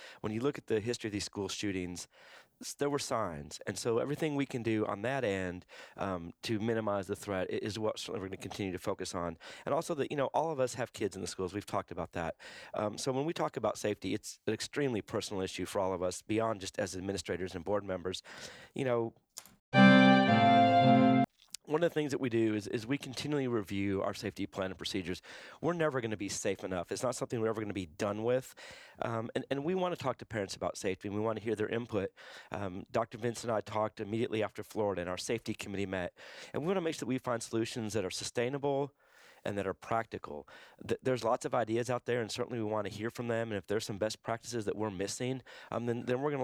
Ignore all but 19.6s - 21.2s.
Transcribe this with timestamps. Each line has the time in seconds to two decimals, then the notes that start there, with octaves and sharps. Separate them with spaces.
19.74 C3 G3 C4 D5 G5
20.27 A2 A3 C4 C5 F5
20.82 C3 A3 C4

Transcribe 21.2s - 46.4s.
one of the things that we do is, is we continually review our safety plan and procedures. We're never going to be safe enough. It's not something we're ever going to be done with. Um, and, and we want to talk to parents about safety and we want to hear their input. Um, Dr. Vince and I talked immediately after Florida and our safety committee met. And we want to make sure that we find solutions that are sustainable and that are practical. Th- There's lots of ideas out there, and certainly we want to hear from them. And if there's some best practices that we're missing, um, then, then we're going to